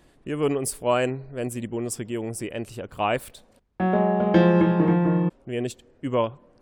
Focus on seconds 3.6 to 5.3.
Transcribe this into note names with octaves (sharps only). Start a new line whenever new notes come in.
F#3
G#3
G#3
F3
F3
D#3
F3
D#3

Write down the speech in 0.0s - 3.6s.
Wir würden uns freuen, wenn sie die Bundesregierung sie endlich ergreift